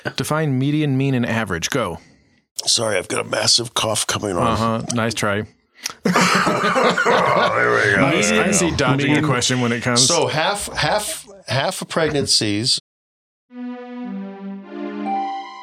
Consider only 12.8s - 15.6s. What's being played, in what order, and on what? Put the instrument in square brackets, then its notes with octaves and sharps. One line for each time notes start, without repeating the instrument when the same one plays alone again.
[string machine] B3
G3
G#3 D4 F4
[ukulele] G5 [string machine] B5 C6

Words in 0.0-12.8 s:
Define median, mean, and average. Go. sorry, I've got a massive cough coming on. Uh huh. Nice try. Oh, there we go. I, Median- I see dodging a median- question when it comes. So half half half of pregnancies